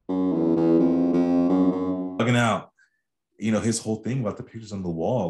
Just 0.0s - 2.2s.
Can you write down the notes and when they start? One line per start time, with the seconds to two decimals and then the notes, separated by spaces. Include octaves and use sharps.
0.09 F#2
0.32 E2
0.56 E2
0.79 F2
1.13 F2
1.49 F#2
1.72 F#2